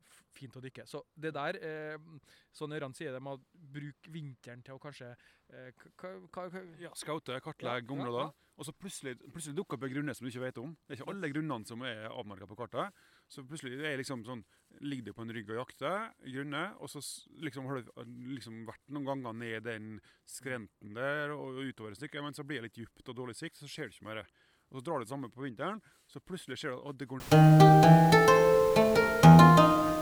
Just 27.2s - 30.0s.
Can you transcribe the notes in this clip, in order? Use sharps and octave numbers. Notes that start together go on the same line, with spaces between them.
D#3
G4
E3
A4
C5
A3
A#4
E2
F4
D#4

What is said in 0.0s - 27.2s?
fint å dykke. Så det der, eh, sånn Ørjan sier, det med å bruke vinteren til å kanskje eh, ja, Scoute, kartlegge ja, områder. Ja, og så plutselig, plutselig dukker opp en grunne som du ikke vet om. Det er ikke alle grunnene som er avmerka på kartet. Så plutselig er liksom sånn, ligger du på en rygg og jakter grunne, og så liksom, har du liksom vært noen ganger ned den skrenten der og utover et stykke, men så blir det litt dypt og dårlig sikt, så ser du ikke mer. Og så drar du det samme på vinteren, så plutselig ser du at det går